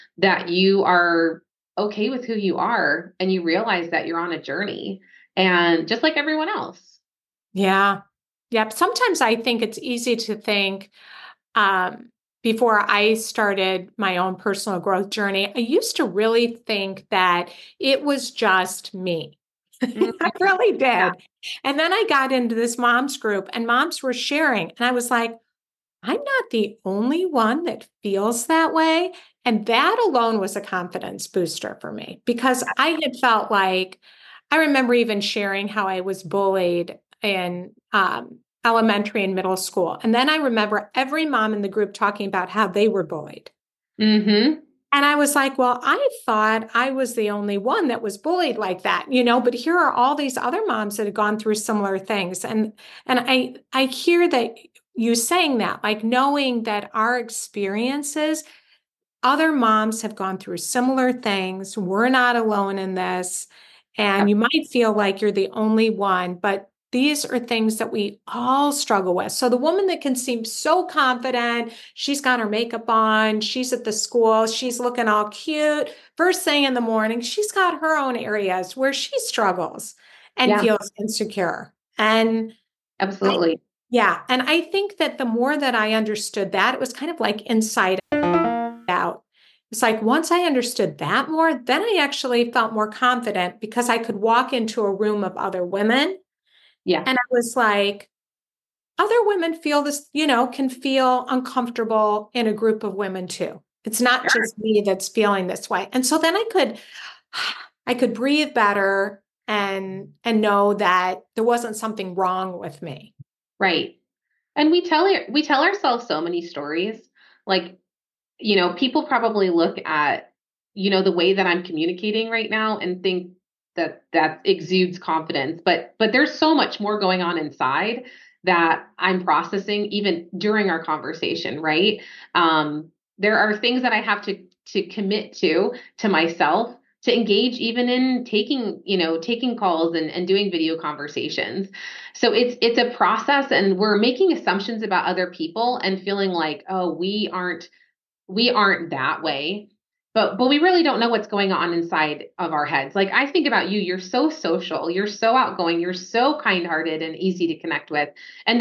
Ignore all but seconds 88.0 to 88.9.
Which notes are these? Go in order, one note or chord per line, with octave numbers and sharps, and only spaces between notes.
D4
F3
E4
A#3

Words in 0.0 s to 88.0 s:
that you are okay with who you are and you realize that you're on a journey and just like everyone else. Yeah. Yep. Sometimes I think it's easy to think um, before I started my own personal growth journey, I used to really think that it was just me. Mm-hmm. I really did. Yeah. And then I got into this moms group and moms were sharing, and I was like, I'm not the only one that feels that way. And that alone was a confidence booster for me because I had felt like I remember even sharing how I was bullied in um, elementary and middle school. And then I remember every mom in the group talking about how they were bullied. Mm-hmm. And I was like, well, I thought I was the only one that was bullied like that, you know, but here are all these other moms that have gone through similar things. And and I I hear that you saying that, like knowing that our experiences, other moms have gone through similar things. We're not alone in this. And you might feel like you're the only one, but these are things that we all struggle with. So the woman that can seem so confident, she's got her makeup on, she's at the school, she's looking all cute. First thing in the morning, she's got her own areas where she struggles and yeah. feels insecure. And absolutely. I, yeah. And I think that the more that I understood that, it was kind of like inside